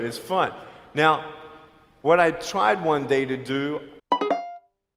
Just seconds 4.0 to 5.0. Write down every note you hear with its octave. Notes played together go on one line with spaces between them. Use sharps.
B5
G#4
F5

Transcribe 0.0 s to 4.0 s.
It's fun. Now, what I tried one day to do,